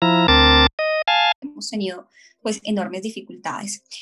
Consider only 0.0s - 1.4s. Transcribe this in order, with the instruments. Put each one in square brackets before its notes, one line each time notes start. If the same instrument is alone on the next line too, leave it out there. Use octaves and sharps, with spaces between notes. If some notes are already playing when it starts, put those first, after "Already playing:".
[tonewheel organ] F3 E4 A#5
D2 C4 A#4 A5 D6 A6
D#5
F5 G#5 A5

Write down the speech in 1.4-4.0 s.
hemos tenido pues enormes dificultades.